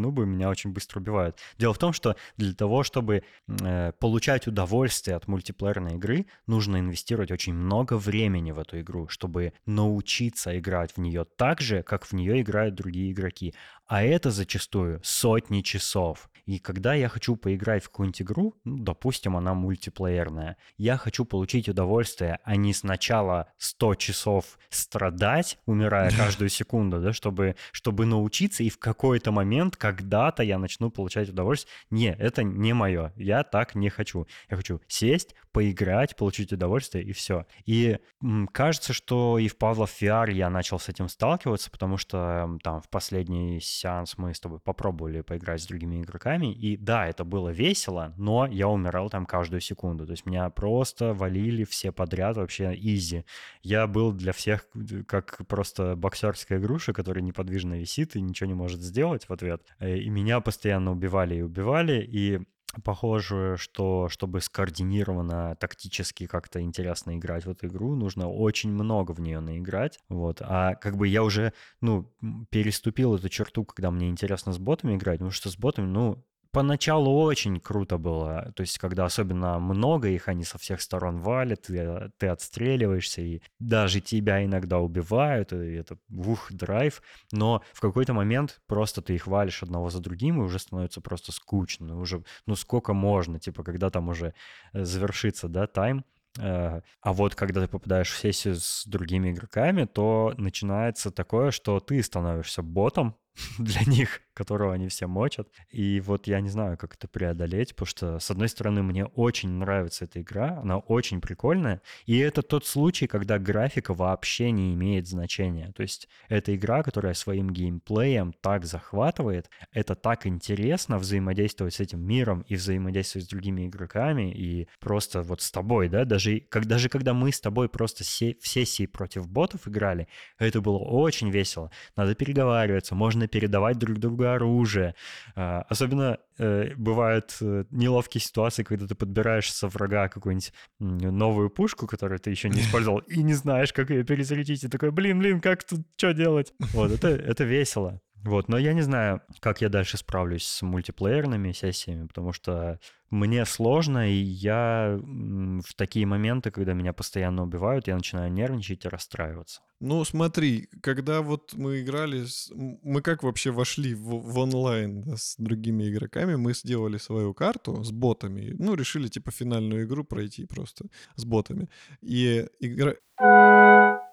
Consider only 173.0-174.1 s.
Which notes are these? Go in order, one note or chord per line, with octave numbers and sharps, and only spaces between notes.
G#3 G#4 B4 F#5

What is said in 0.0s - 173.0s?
нубы меня очень быстро убивают. Дело в том, что для того, чтобы э, получать удовольствие от мультиплеерной игры, нужно инвестировать очень много времени в эту игру, чтобы научиться играть в нее так же, как в нее играют другие игроки. А это зачастую сотни часов. И когда я хочу поиграть в какую-нибудь игру, ну, допустим, она мультиплеерная, я хочу получить удовольствие, а не сначала 100 часов страдать, умирая каждую секунду, да, чтобы, чтобы научиться, и в какой-то момент, когда-то я начну получать удовольствие. Не, это не мое, я так не хочу. Я хочу сесть, поиграть, получить удовольствие, и все. И м, кажется, что и в Павлов VR я начал с этим сталкиваться, потому что там в последний сеанс мы с тобой попробовали поиграть с другими игроками, игроками, и да, это было весело, но я умирал там каждую секунду. То есть меня просто валили все подряд вообще изи. Я был для всех как просто боксерская груша, которая неподвижно висит и ничего не может сделать в ответ. Э, и меня постоянно убивали и убивали, и Похоже, что чтобы скоординированно, тактически как-то интересно играть в эту игру, нужно очень много в нее наиграть. Вот. А как бы я уже, ну, переступил эту черту, когда мне интересно с ботами играть, потому что с ботами, ну, поначалу очень круто было, то есть когда особенно много их, они со всех сторон валят, ты, ты отстреливаешься, и даже тебя иногда убивают, и это ух, драйв, но в какой-то момент просто ты их валишь одного за другим, и уже становится просто скучно, ну уже, ну сколько можно, типа когда там уже э, завершится, да, тайм, э, а вот когда ты попадаешь в сессию с другими игроками, то начинается такое, что ты становишься ботом для них, которого они все мочат. И вот я не знаю, как это преодолеть, потому что, с одной стороны, мне очень нравится эта игра, она очень прикольная, и это тот случай, когда графика вообще не имеет значения. То есть это игра, которая своим геймплеем так захватывает, это так интересно взаимодействовать с этим миром и взаимодействовать с другими игроками, и просто вот с тобой, да, даже, как, даже когда мы с тобой просто се, в сессии против ботов играли, это было очень весело. Надо переговариваться, можно передавать друг другу оружие. А, особенно э, бывают э, неловкие ситуации, когда ты подбираешь со врага какую-нибудь новую пушку, которую ты еще не использовал, и не знаешь, как ее перезарядить, и такой, блин, блин, как тут, что делать? Вот, это, это весело. Вот, но я не знаю, как я дальше справлюсь с мультиплеерными сессиями, потому что мне сложно, и я в такие моменты, когда меня постоянно убивают, я начинаю нервничать и расстраиваться. Ну, смотри, когда вот мы играли, мы как вообще вошли в, в онлайн да, с другими игроками, мы сделали свою карту с ботами, ну, решили типа финальную игру пройти просто с ботами, и игра...